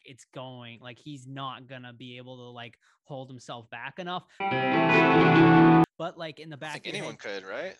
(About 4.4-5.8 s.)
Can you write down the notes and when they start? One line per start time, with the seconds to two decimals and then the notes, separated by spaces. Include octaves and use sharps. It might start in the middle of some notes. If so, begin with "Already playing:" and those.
Already playing: G3
4.51 C3
4.72 E3 A3
4.89 C3 F#4 A4 B4
5.14 E3 A3
5.21 D4 F#4
5.35 E3 F#4 A4
5.56 B3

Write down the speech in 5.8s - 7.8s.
But like in the back anyone head- could right?